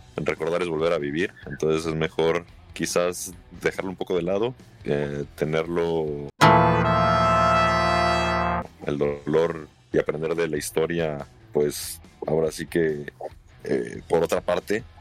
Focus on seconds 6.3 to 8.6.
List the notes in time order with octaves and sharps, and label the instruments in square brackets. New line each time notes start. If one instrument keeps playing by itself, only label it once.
[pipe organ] D#2 F3 [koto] A#2 E3 A3 [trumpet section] A4 B4
[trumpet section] F4 E5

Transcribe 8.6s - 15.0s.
el dolor y aprender de la historia, pues ahora sí que eh, por otra parte